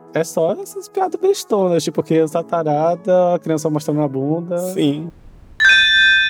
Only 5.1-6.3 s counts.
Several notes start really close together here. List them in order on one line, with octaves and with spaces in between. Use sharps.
A6 G6 D#7